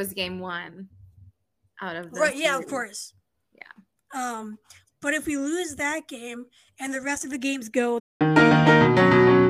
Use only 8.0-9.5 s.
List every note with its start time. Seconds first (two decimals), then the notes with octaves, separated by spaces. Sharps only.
8.21 D#3
8.36 A#3 D#4 A#4
8.51 D#3
8.66 A#3 D#4 A#4
8.81 B2
8.97 F#3 C#4
9.11 B2
9.27 F#3 C#4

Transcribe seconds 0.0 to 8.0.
was game one, out of the Right. Yeah, of course. Yeah. Um, but if we lose that game and the rest of the games go